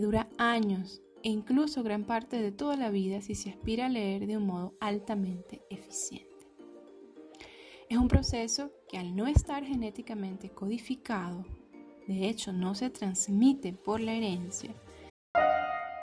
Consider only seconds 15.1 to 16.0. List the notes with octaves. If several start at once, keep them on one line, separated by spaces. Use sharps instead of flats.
D#5 F5 F#5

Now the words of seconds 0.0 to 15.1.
dura años e incluso gran parte de toda la vida si se aspira a leer de un modo altamente eficiente. Es un proceso que al no estar genéticamente codificado, de hecho no se transmite por la herencia,